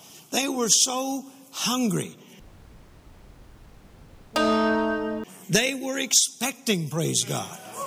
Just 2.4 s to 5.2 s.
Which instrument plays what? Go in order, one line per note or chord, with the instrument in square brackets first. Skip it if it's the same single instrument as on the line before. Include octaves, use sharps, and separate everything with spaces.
[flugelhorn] A3 [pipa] D#4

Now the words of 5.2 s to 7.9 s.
They were expecting, praise God.